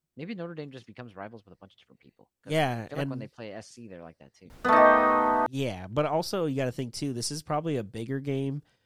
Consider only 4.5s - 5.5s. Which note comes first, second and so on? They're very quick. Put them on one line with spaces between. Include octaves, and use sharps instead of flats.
B3 A3 D#4 G4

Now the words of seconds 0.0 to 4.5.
maybe Notre Dame just becomes rivals with a bunch of different people. Yeah. Like when they play SC, they're like that too.